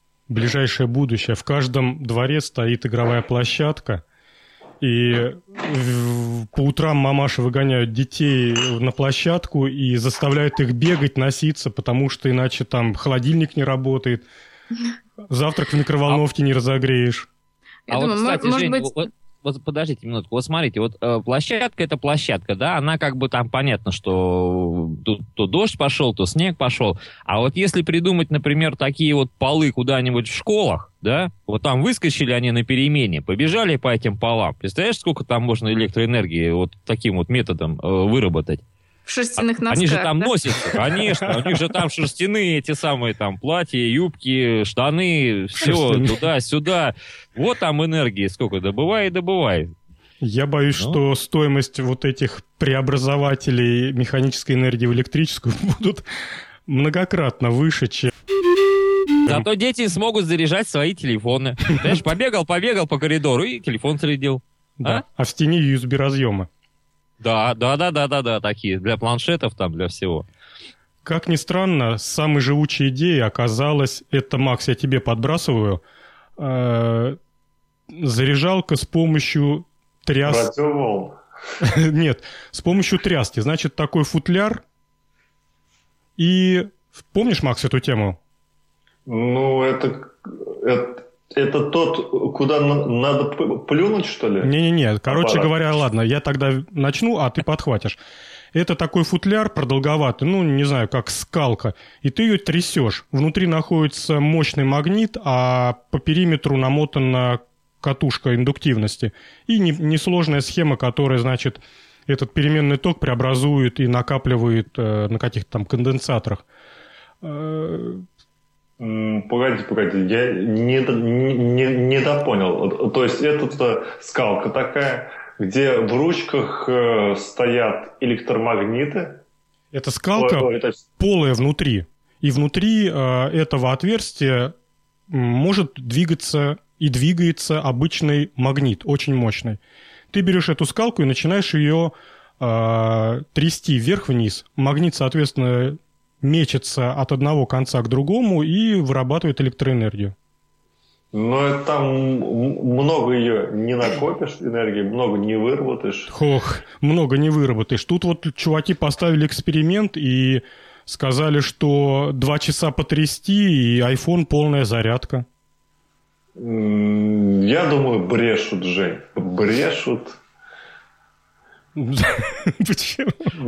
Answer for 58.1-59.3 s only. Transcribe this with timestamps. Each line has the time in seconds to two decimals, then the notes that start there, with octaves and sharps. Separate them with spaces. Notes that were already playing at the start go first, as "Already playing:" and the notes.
58.29 G4
58.42 F4
58.56 G4
59.07 D4